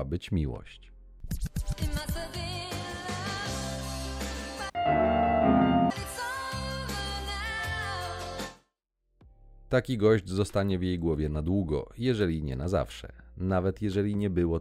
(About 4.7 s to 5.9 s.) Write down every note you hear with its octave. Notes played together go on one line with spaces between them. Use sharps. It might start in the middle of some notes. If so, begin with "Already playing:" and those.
F5
D#2 D3 F#3 E5
F5
E5
E2 C3 F3 G#3 F5
F5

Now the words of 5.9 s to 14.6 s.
Taki gość zostanie w jej głowie na długo, jeżeli nie na zawsze, nawet jeżeli nie było